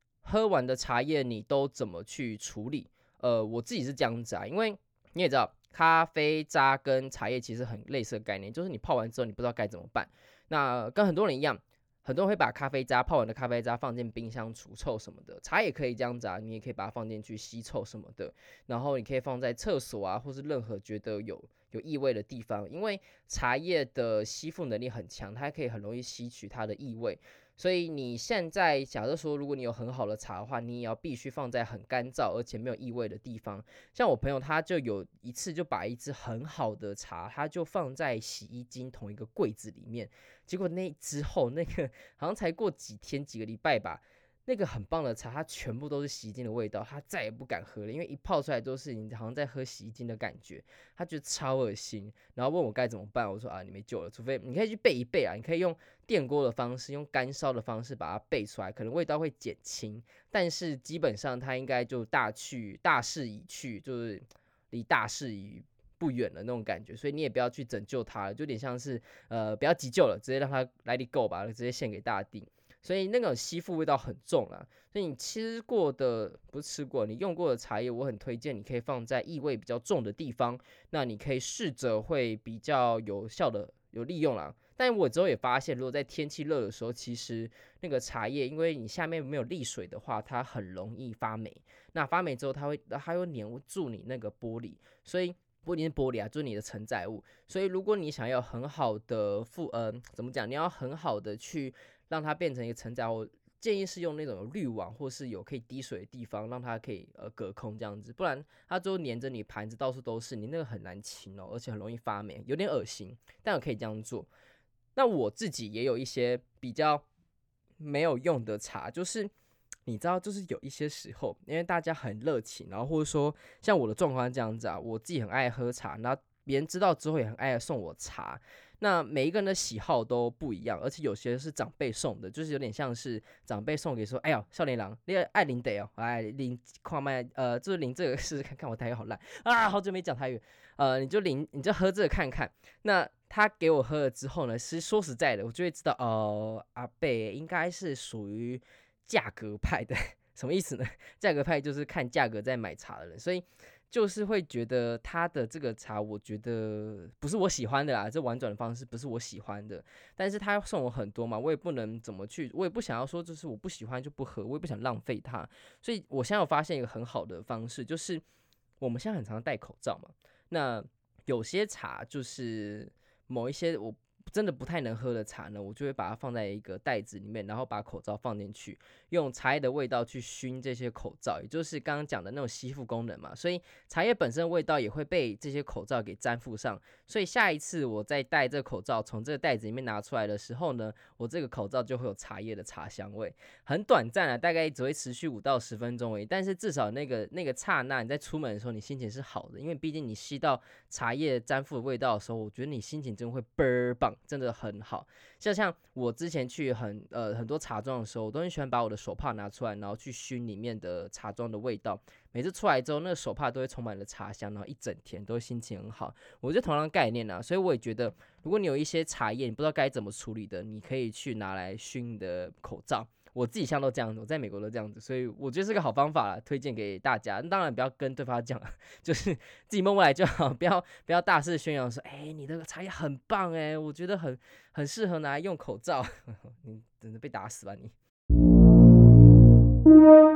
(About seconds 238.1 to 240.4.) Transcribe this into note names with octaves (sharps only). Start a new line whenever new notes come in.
A#1
D#4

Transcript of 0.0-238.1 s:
喝完的茶叶你都怎么去处理？呃，我自己是这样子啊，因为你也知道，咖啡渣跟茶叶其实很类似的概念，就是你泡完之后你不知道该怎么办。那跟很多人一样。很多人会把咖啡渣泡完的咖啡渣放进冰箱除臭什么的，茶也可以这样子啊，你也可以把它放进去吸臭什么的，然后你可以放在厕所啊，或是任何觉得有有异味的地方，因为茶叶的吸附能力很强，它可以很容易吸取它的异味。所以你现在假设说，如果你有很好的茶的话，你也要必须放在很干燥而且没有异味的地方。像我朋友他就有一次就把一支很好的茶，他就放在洗衣精同一个柜子里面，结果那之后那个 好像才过几天几个礼拜吧。那个很棒的茶，它全部都是洗衣精的味道，他再也不敢喝了，因为一泡出来都是你好像在喝洗衣精的感觉，他觉得超恶心，然后问我该怎么办，我说啊，你没救了，除非你可以去备一备啊，你可以用电锅的方式，用干烧的方式把它备出来，可能味道会减轻，但是基本上它应该就大去大势已去，就是离大势已 不远了那种感觉，所以你也不要去拯救它了，就有点像是呃不要急救了，直接让它 let it go 吧，直接献给大地。所以那个吸附味道很重啦，所以你吃过的不是吃过，你用过的茶叶，我很推荐你可以放在异味比较重的地方，那你可以试着会比较有效的有利用啦。但我之后也发现，如果在天气热的时候，其实那个茶叶，因为你下面没有沥水的话，它很容易发霉。那发霉之后，它会它会黏住你那个玻璃，所以。不一定是玻璃啊，就是你的承载物。所以如果你想要很好的附，呃，怎么讲？你要很好的去让它变成一个承载物，建议是用那种滤网或是有可以滴水的地方，让它可以呃隔空这样子。不然它就黏着你盘子到处都是，你那个很难清哦，而且很容易发霉，有点恶心。但我可以这样做。那我自己也有一些比较没有用的茶，就是。你知道，就是有一些时候，因为大家很热情，然后或者说像我的状况这样子啊，我自己很爱喝茶，那。别人知道之后也很爱送我茶，那每一个人的喜好都不一样，而且有些是长辈送的，就是有点像是长辈送给说，哎呀，少年郎，你爱领得哦，来领矿脉，呃，就是领这个试试看看，我台语好烂啊，好久没讲台语，呃，你就领，你就喝这个看看。那他给我喝了之后呢，其实说实在的，我就会知道，哦、呃，阿贝应该是属于价格派的，什么意思呢？价格派就是看价格在买茶的人，所以。就是会觉得他的这个茶，我觉得不是我喜欢的啦。这婉转的方式不是我喜欢的，但是他送我很多嘛，我也不能怎么去，我也不想要说就是我不喜欢就不喝，我也不想浪费它。所以我现在有发现一个很好的方式，就是我们现在很常戴口罩嘛，那有些茶就是某一些我。真的不太能喝的茶呢，我就会把它放在一个袋子里面，然后把口罩放进去，用茶叶的味道去熏这些口罩，也就是刚刚讲的那种吸附功能嘛。所以茶叶本身的味道也会被这些口罩给粘附上。所以下一次我再戴这个口罩从这个袋子里面拿出来的时候呢，我这个口罩就会有茶叶的茶香味，很短暂啊，大概只会持续五到十分钟而已。但是至少那个那个刹那你在出门的时候，你心情是好的，因为毕竟你吸到茶叶粘附的味道的时候，我觉得你心情真的会倍儿棒。真的很好，就像我之前去很呃很多茶庄的时候，我都很喜欢把我的手帕拿出来，然后去熏里面的茶庄的味道。每次出来之后，那个手帕都会充满了茶香，然后一整天都会心情很好。我就同样概念啊，所以我也觉得，如果你有一些茶叶你不知道该怎么处理的，你可以去拿来熏你的口罩。我自己像都这样子，我在美国都这样子，所以我觉得是个好方法，推荐给大家。当然不要跟对方讲，就是自己默默来就好，不要不要大肆宣扬说，哎、欸，你的茶叶很棒哎、我觉得很很适合拿来用口罩。你真的被打死吧你？